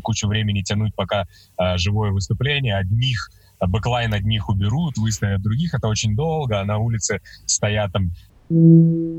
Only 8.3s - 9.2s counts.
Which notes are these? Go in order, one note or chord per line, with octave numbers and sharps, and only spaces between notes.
E3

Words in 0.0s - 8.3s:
кучу времени тянуть, пока а, живое выступление. Одних а, backline одних уберут, выставят других. Это очень долго. А на улице стоят там